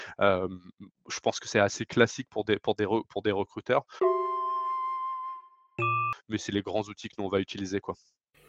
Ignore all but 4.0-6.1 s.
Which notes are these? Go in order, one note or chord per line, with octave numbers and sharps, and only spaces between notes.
F#4 G4 E5 C6
A#2 D6 D#7 E7